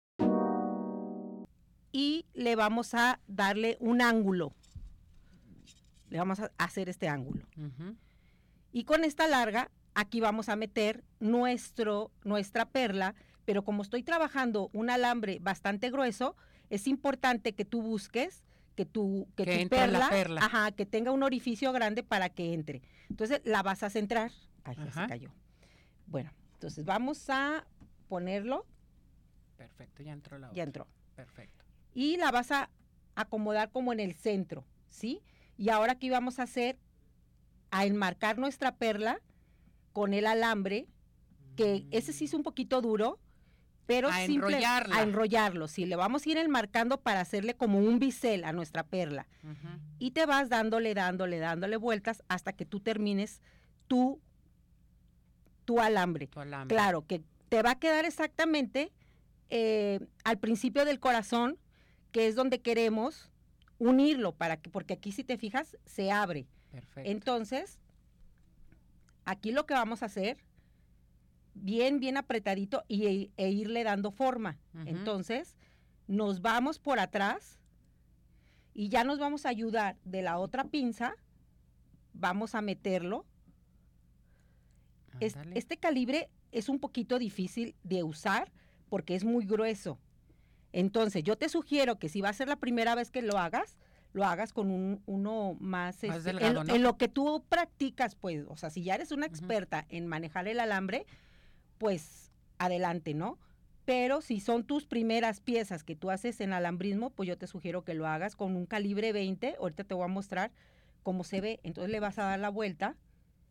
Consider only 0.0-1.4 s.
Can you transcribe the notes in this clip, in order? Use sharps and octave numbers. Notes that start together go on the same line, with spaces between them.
G3 A#3 B3 D#4 F#4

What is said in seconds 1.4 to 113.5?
y le vamos a darle un ángulo. Le vamos a hacer este ángulo. Y con esta larga, aquí vamos a meter nuestro, nuestra perla, pero como estoy trabajando un alambre bastante grueso, es importante que tú busques que tu, que Que tu entre la perla, perla. ajá, que tenga un orificio grande para que entre. Entonces la vas a centrar. Ay, ya se cayó. Bueno, entonces vamos a ponerlo, Perfecto, ya entró la otra. ya entró. Perfecto. Y la vas a acomodar como en el centro, ¿sí? Y ahora aquí vamos a hacer, a enmarcar nuestra perla con el alambre, que ese sí es un poquito duro, pero A simple- enrollarla. a enrollarlo, sí, le vamos a ir enmarcando para hacerle como un bisel a nuestra perla. Y te vas dándole, dándole, dándole vueltas hasta que tú termines tu, tu alambre. Tu alambre. Claro, que te va a quedar exactamente eh, al principio del corazón, que es donde queremos unirlo, para que, porque aquí si te fijas, se abre. Perfecto. Entonces, aquí lo que vamos a hacer, bien, bien apretadito y, e irle dando forma. Entonces, nos vamos por atrás y ya nos vamos a ayudar de la otra pinza, vamos a meterlo. Es- este calibre es un poquito difícil de usar porque es muy grueso. Entonces, yo te sugiero que si va a ser la primera vez que lo hagas, lo hagas con un, uno más, Más este, delgado, en, ¿no? en lo que tú practicas, pues, o sea, si ya eres una experta en manejar el alambre, pues adelante, ¿no? Pero si son tus primeras piezas que tú haces en alambrismo, pues yo te sugiero que lo hagas con un calibre 20. Ahorita te voy a mostrar cómo se ve. Entonces le vas a dar la vuelta